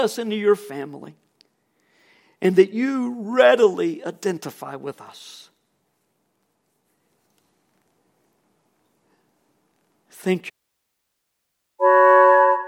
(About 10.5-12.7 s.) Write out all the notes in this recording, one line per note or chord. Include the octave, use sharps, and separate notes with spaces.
F#4 C#5 A5 B5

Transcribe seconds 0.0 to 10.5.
us into your family, and that you readily identify with us. Thank